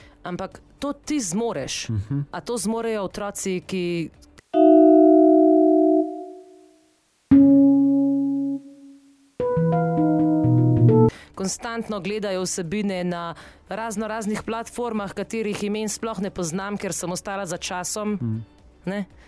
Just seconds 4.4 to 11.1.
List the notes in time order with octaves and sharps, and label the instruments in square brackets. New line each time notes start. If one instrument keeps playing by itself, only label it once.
[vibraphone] D#4 F#4 E5 F5
[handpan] C#4
B4
E3
F5
D#4
D#4
B2
F4
A#2
A4